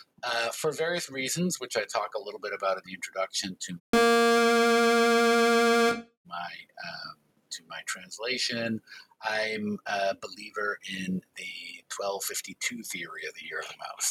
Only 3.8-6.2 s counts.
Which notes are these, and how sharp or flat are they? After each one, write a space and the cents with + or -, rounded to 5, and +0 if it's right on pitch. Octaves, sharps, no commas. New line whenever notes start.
A#3 +0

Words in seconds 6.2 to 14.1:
my um, to my translation. I'm a believer in the 1252 theory of the Year of the Mouse.